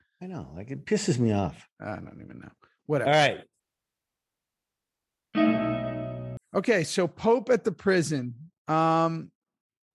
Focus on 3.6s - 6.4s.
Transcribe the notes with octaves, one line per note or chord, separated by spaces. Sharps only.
A3 D#4 E5
B1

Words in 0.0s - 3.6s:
I know. Like it pisses me off. I don't even know. All Whatever. right.